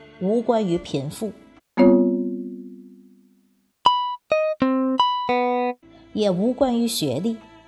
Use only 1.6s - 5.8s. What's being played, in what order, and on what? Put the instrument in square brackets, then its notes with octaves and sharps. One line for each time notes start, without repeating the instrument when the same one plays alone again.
[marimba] G3 B3 C4 F4 C#5
[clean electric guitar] B5
D#5
C4
B5
B3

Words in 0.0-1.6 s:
无关于贫富，